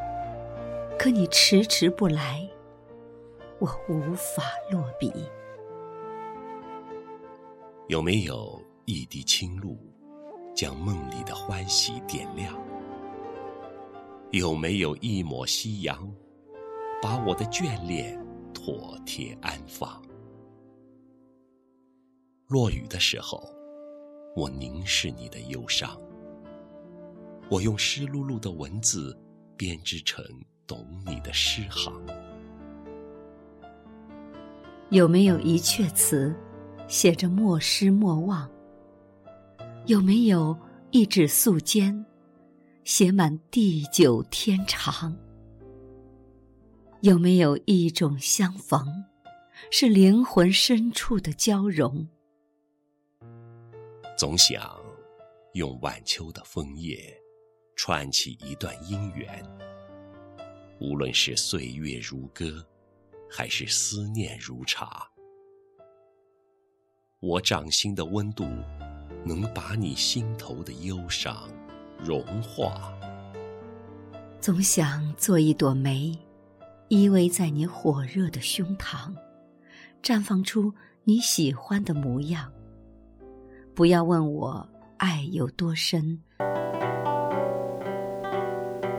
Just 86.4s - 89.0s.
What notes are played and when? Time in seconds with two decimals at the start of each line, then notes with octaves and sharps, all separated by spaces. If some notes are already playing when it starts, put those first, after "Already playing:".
Already playing: B2 G3 D4 F#4
86.55 E4
86.74 E4
86.81 B2 G3 F#4
87.05 D4
87.31 B2 G3 C#4
87.81 B2 G3
88.24 G4
88.32 B2 G3 F#4
88.83 B2 G3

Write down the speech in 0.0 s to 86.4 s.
可你迟迟不来，我无法落笔。有没有一滴清露？将梦里的欢喜点亮，有没有一抹夕阳，把我的眷恋妥帖安放？落雨的时候，我凝视你的忧伤，我用湿漉漉的文字编织成懂你的诗行。有没有一阙词，写着莫失莫忘？有没有一纸素笺，写满地久天长？有没有一种相逢，是灵魂深处的交融？总想用晚秋的枫叶串起一段姻缘。无论是岁月如歌，还是思念如茶，我掌心的温度。能把你心头的忧伤融化。总想做一朵梅，依偎在你火热的胸膛，绽放出你喜欢的模样。不要问我爱有多深，